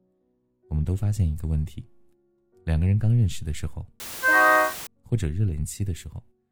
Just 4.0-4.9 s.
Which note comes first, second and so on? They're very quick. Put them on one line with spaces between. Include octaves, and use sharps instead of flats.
C5 D#4 D#5 F#4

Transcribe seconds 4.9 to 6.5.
或者热恋期的时候，